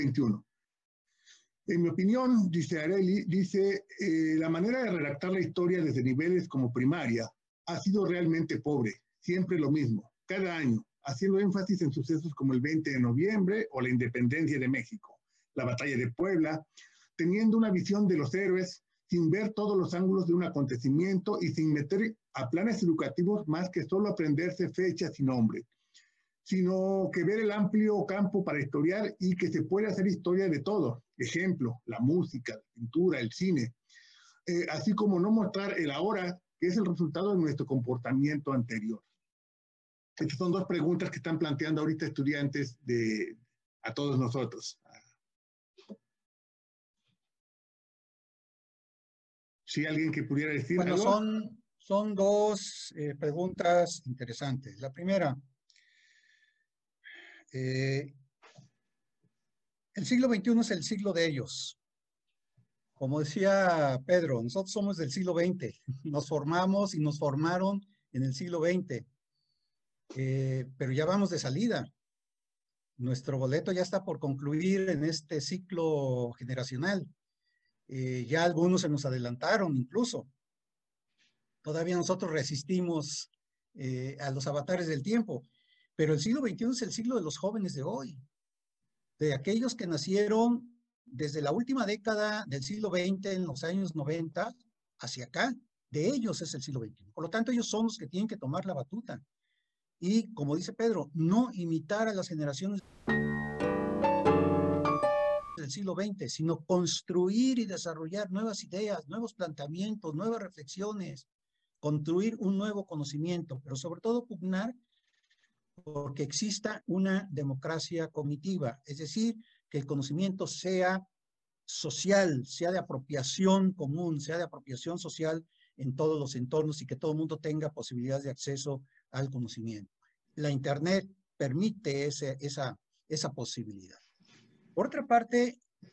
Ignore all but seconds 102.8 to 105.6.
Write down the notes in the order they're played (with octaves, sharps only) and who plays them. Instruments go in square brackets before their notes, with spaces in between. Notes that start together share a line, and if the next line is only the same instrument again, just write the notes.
[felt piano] D2 A#6
[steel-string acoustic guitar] G2 E3
[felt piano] C#5 A5
[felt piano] F#2 A4 G#5 [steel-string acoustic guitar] D3 E3
[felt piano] C#6 D6
[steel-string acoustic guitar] D5 G#5